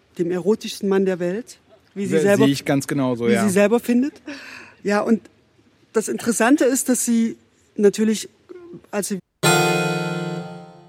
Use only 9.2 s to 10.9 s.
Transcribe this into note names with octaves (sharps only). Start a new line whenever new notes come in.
D#3 F3 A4 F5 F#5 D#6